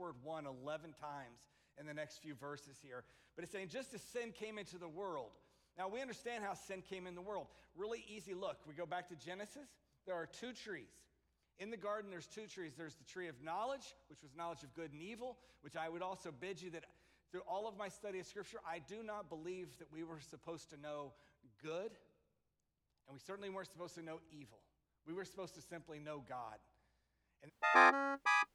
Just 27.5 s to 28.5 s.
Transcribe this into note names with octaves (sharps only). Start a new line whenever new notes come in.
D#5 F5 A5
C4 F4 A4 D#5 G#5 D6
C#4
G#5 B5 D6 D#6